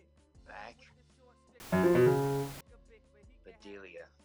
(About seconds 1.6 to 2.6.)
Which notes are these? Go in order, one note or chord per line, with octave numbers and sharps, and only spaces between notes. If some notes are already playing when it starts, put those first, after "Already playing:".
F#2
F3
B2
C#3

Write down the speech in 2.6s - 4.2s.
Bedelia,